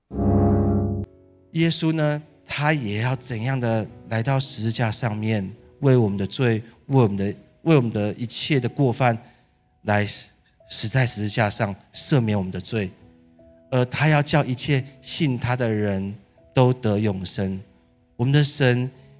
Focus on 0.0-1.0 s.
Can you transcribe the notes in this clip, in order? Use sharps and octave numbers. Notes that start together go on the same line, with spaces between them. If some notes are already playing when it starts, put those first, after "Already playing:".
C#2 G2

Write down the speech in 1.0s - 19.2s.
耶稣呢，他也要怎样的来到十字架上面，为我们的罪，为我们的为我们的一切的过犯，来死在十字架上赦免我们的罪。而他要叫一切信他的人都得永生。我们的神